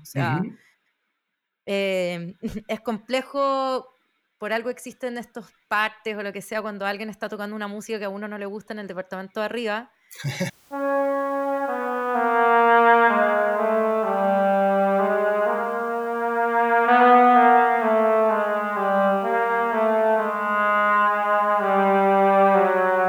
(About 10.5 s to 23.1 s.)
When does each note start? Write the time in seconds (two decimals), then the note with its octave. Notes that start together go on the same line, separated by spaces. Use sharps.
10.73 C#4
11.68 B3
12.15 A#3
13.09 G#3
13.57 A3
14.04 G3
14.99 G#3
15.46 A#3
16.87 B3
17.36 A#3
17.82 A3
18.30 G#3
18.76 G3
19.24 A#3
19.72 A3
20.18 G#3
21.60 G3
22.55 F#3